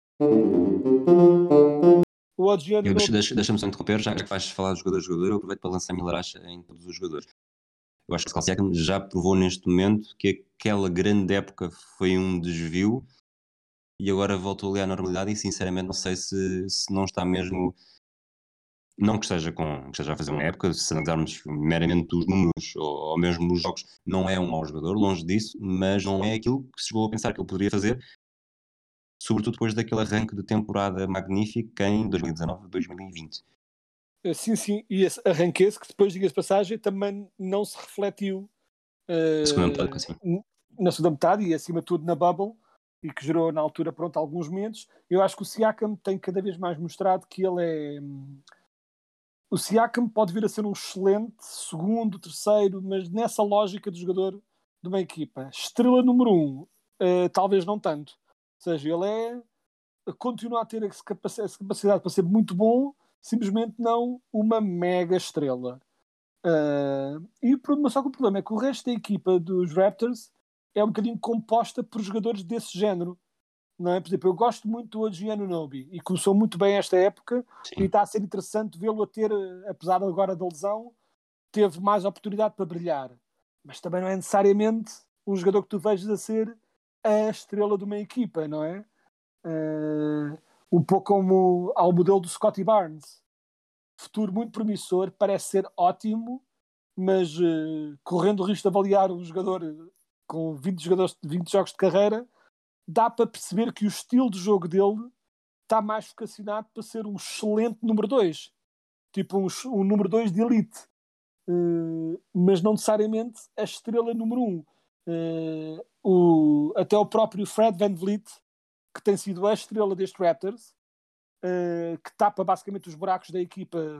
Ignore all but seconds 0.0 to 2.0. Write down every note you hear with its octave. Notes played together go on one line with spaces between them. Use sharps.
D3
A2
G2
F2
G2
C3
F3
F3
D3
F3